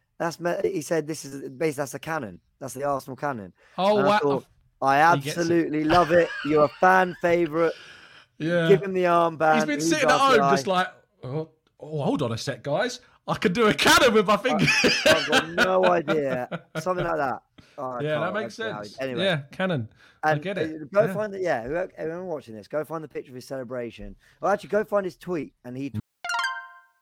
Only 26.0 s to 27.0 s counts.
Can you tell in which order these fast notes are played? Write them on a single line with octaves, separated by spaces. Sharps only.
F5 F6 A#5 C6 G6